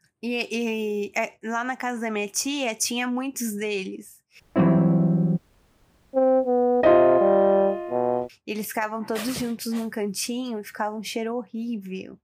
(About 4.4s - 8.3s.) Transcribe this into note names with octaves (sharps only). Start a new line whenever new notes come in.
E3 F#3 G3 C4 E4
C4
B3
C3 F4 D#5
G3
B2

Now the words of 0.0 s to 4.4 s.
e, e, é, lá na casa da minha tia tinha muitos deles.